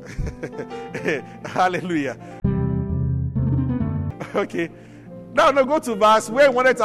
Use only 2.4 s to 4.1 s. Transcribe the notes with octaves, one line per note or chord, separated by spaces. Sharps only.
E2 C3 G3
E2 C3
E2 C3 A3 B3
A3
D4
C4
B3
F#2 D3 A3